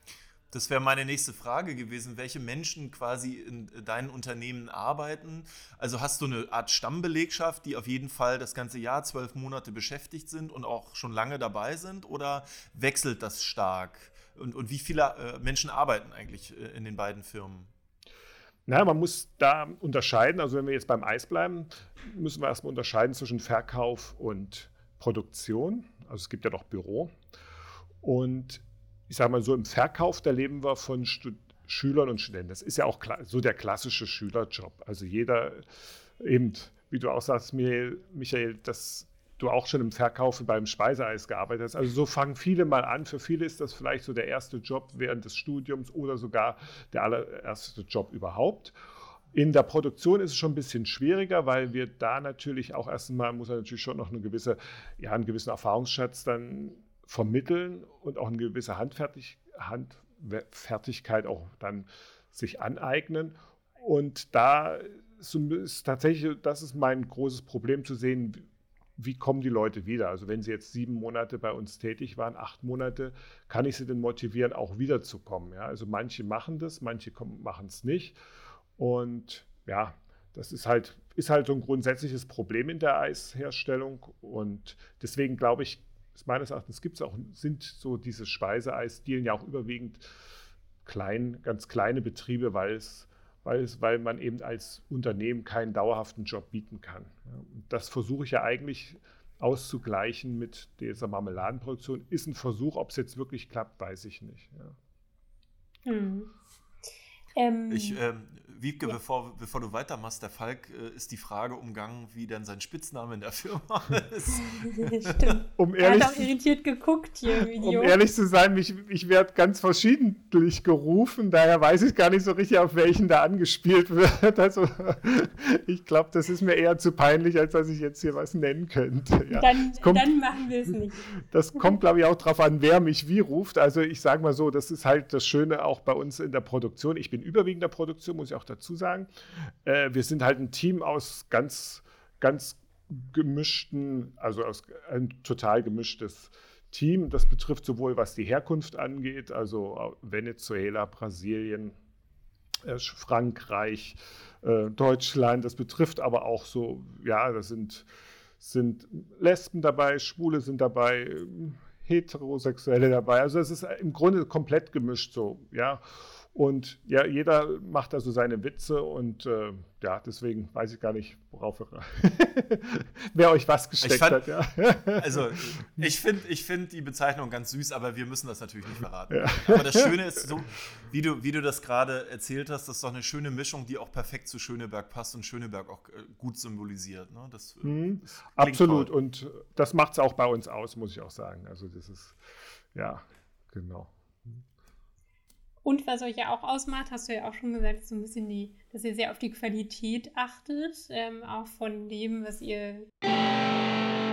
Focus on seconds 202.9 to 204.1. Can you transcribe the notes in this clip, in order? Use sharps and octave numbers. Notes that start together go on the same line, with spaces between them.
A3 G4